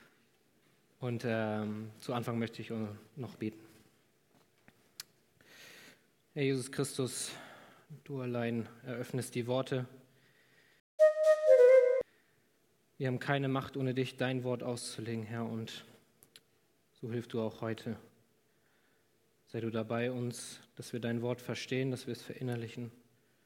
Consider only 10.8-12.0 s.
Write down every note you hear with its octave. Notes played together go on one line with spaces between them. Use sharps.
D#5
D#5
C5
B4
C5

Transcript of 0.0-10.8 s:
Und ähm, zu Anfang möchte ich noch beten. Herr Jesus Christus, du allein eröffnest die Worte.